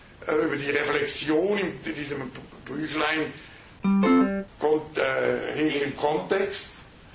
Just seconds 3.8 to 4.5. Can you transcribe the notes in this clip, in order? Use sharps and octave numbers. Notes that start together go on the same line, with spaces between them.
G3
C4 F4 A4 C5
G3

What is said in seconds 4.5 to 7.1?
äh, Hegel im Kontext,